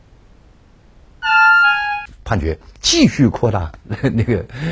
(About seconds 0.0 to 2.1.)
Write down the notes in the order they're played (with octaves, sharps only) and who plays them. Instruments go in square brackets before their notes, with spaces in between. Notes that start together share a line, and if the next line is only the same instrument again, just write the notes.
[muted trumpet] A5 [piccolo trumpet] F6
[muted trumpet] G#5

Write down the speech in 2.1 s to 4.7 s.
判决继续扩大 那个